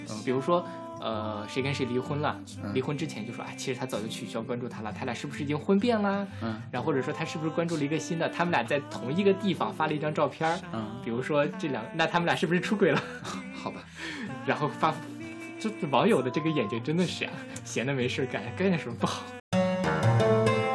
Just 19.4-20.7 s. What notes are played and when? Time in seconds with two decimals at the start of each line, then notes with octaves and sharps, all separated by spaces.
19.53 F#3
19.84 D#2
20.03 A#2
20.20 A3
20.46 C4